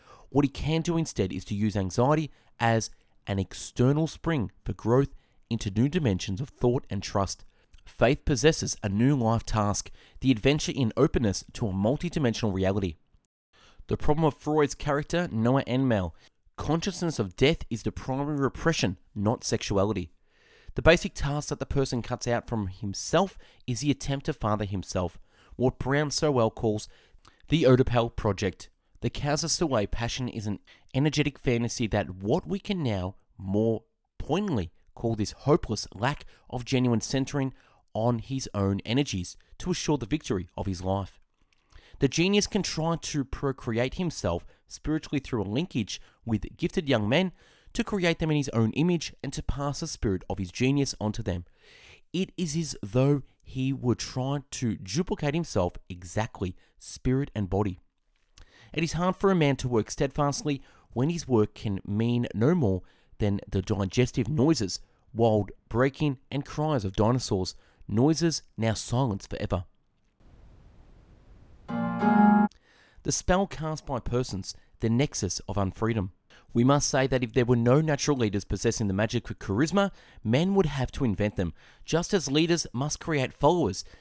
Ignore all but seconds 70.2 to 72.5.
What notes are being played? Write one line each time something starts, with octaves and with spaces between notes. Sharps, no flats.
A#2 F3
F#3 G#3 A#3 F4 F#4 G#4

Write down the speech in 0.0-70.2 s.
What he can do instead is to use anxiety as an external spring for growth into new dimensions of thought and trust. Faith possesses a new life task, the adventure in openness to a multidimensional reality. The problem of Freud's character, Noch Einmal, consciousness of death is the primary repression, not sexuality. The basic task that the person cuts out from himself is the attempt to father himself, what Brown so well calls the Oedipal project. The Causa passion is an energetic fantasy that what we can now more poignantly call this hopeless lack of genuine centering on his own energies to assure the victory of his life. The genius can try to procreate himself spiritually through a linkage with gifted young men to create them in his own image and to pass the spirit of his genius onto them. It is as though he were trying to duplicate himself exactly, spirit and body. It is hard for a man to work steadfastly when his work can mean no more than the digestive noises, wild breaking, and cries of dinosaurs noises now silenced forever.